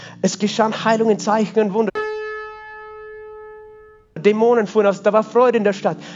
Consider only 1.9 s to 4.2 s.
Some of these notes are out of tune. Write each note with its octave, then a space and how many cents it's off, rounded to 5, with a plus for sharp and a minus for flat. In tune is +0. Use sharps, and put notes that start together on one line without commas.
A4 -45